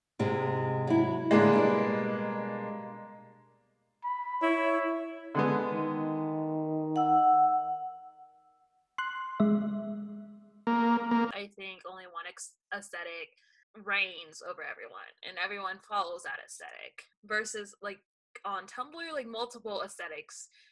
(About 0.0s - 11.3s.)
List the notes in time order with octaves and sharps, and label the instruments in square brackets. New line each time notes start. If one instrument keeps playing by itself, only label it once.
[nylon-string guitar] G#2 C3 G#3
F#3 E4
[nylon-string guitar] A2 D3 [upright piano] G#3 A#3 D4
[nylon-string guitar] B2 G3 D5
[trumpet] B5
[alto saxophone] E4 [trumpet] C#5
[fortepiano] D3 G#3 B3
[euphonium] D#3
[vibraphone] F#5 E6
[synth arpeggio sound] C6 F#6
G#3 E5
[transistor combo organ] A#3
A#3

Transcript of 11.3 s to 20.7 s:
I think only one ex- aesthetic reigns over everyone, and everyone follows that aesthetic. Versus like on Tumblr, like multiple aesthetics